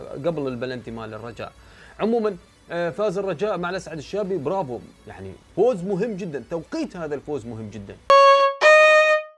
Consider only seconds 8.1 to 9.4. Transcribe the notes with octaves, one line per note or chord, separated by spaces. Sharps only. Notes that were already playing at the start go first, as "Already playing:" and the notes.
Already playing: C#5
D#5